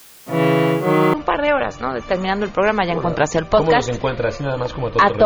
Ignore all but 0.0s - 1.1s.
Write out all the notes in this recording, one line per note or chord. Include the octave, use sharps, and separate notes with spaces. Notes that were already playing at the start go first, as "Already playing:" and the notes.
C#3 E3
D#3 F#3